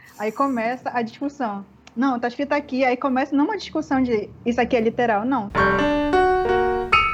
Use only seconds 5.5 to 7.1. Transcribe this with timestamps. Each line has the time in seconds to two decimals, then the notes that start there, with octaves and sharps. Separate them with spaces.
5.55 F1 G3 C#6 G6
5.79 D4
6.13 F#4
6.45 A#3 F#4
6.92 D#6 E6 C#7 D#7 F7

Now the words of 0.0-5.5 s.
Aí começa a discussão. Não, tá escrito aqui, aí começa não uma discussão de isso aqui é literal, não,